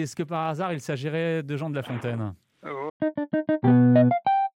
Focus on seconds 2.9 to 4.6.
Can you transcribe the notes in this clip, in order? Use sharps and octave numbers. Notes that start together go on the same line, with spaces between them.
D#4
D4
D#4
D#4
B2 B3 G4
D#5
F5
G5